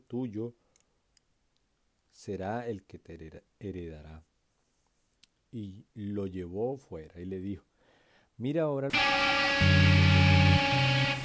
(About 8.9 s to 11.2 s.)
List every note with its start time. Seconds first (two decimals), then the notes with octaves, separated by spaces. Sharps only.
8.95 C#4 D4 G5 D6
9.61 F#2 D3 F#3
10.72 C3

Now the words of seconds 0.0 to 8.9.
tuyo será el que te heredará y lo llevó fuera y le dijo, mira ahora